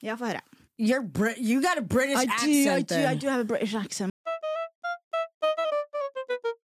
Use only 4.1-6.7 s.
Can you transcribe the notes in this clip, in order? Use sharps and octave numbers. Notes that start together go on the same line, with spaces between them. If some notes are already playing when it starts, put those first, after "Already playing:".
E5
D#5
E5
F5
E5
D#5
E5
D#5
D5
D5
C#5
C5
B4
A#4